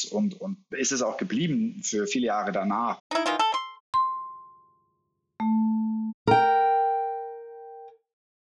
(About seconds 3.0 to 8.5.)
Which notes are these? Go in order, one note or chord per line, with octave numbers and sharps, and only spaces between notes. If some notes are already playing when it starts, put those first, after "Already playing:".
D#4 E4
D#3 E3 F4
A4
C6
C6
A3
A#4 G5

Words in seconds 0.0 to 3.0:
und, und ist es auch geblieben für viele Jahre danach.